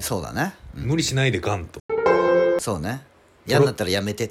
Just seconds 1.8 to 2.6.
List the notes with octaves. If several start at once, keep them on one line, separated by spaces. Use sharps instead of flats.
A4
A#4
F3 A4 C5
F3